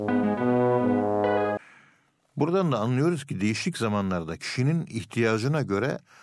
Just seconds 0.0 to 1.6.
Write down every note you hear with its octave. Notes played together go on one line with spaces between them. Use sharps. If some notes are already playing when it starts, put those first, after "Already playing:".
Already playing: G#2
B3
G#3
B2 B3
G#2
B4
G#4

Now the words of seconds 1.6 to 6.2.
Buradan da anlıyoruz ki değişik zamanlarda kişinin ihtiyacına göre